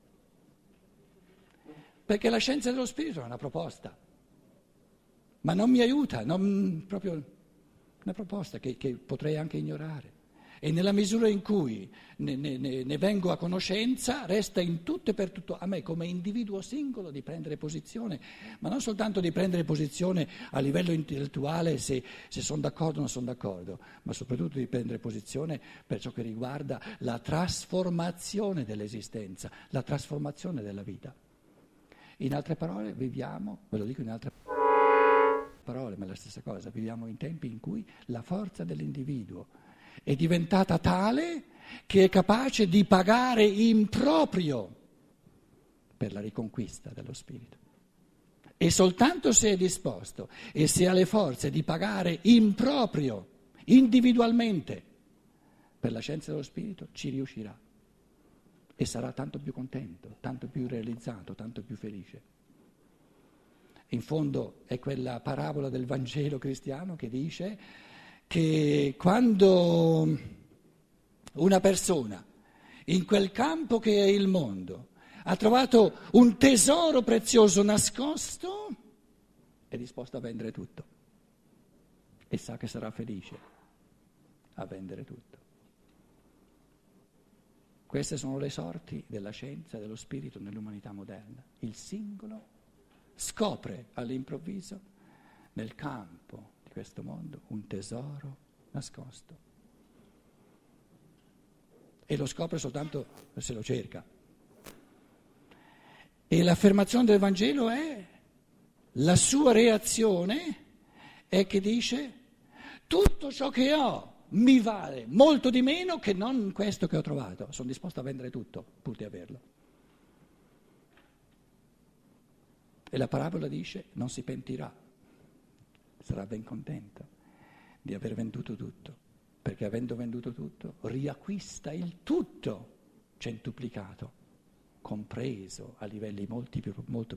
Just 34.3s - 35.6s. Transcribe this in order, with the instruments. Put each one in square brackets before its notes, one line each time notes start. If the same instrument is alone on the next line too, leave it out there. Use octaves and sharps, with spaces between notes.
[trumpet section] C#4 D4 G#4 A4 B4